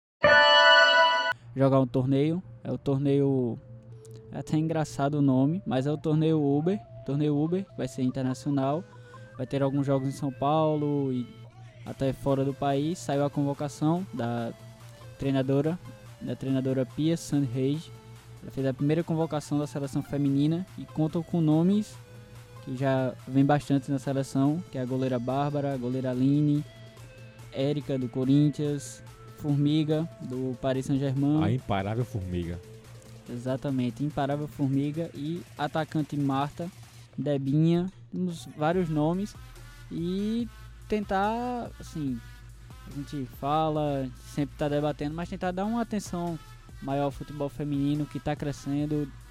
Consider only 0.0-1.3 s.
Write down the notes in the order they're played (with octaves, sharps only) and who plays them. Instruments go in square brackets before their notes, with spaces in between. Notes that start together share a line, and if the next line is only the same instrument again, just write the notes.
[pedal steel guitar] D5 A5 [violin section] E5 B5 F#6